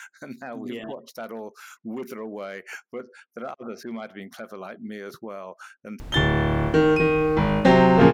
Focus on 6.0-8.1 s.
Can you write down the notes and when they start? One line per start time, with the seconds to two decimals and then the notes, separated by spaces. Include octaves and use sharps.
6.12 D1 A6 G7
6.74 D#3
6.96 D#3 D#7
7.37 G#1
7.65 C3 F#3 C5 G5
7.97 A#2 C#3 F3 A#3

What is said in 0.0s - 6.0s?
And now we've yeah. watched that all wither away. But there are others who might have been clever like me as well and